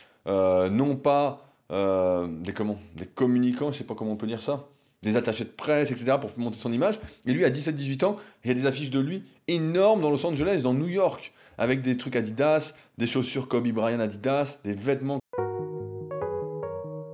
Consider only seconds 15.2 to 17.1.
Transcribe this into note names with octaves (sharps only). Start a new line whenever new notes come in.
B4
G#2 F#4 A#4
D#3
G#2
D#3
C#5
F#2 G#4 B4
D#3
F#2 A#4 C#5
D#3